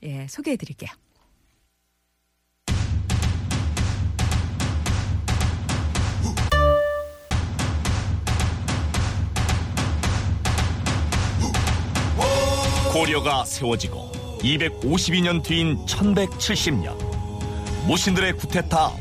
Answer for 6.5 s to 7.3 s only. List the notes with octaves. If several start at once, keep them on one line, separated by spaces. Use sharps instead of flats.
D2 D5